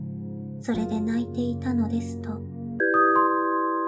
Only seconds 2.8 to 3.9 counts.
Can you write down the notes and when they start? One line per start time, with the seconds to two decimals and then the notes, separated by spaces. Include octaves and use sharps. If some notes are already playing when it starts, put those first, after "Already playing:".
Already playing: E4 G4 B4 D5 G6 G#6
2.94 D#6
3.16 C6